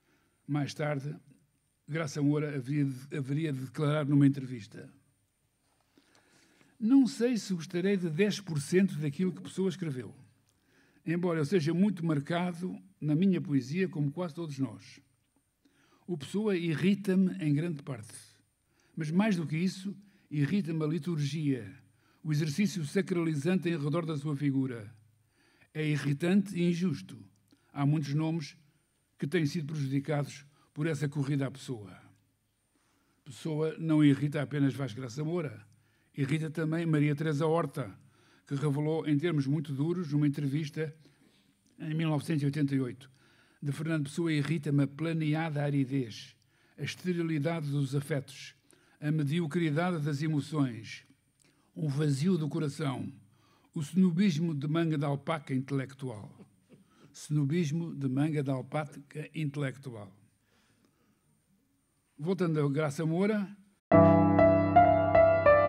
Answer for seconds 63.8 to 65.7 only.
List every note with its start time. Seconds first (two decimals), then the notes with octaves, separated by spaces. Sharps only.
63.92 G2 E3 E5
64.39 E5
64.76 F5
64.85 E5
65.15 E5
65.46 D5